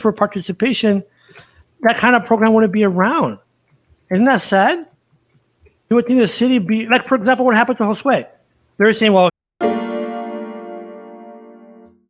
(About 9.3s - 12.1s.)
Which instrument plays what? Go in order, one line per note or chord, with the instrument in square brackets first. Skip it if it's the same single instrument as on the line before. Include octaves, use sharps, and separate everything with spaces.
[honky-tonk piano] G3 A3 A#3 D4 F4